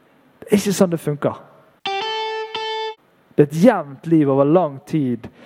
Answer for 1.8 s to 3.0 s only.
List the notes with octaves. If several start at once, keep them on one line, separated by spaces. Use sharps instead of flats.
G4
A4
A4